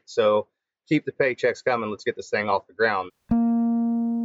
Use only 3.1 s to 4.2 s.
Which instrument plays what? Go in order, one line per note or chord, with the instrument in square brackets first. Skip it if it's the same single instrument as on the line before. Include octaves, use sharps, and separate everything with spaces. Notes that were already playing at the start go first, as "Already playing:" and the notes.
[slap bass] A#3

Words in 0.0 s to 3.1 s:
So keep the paychecks coming. Let's get this thing off the ground.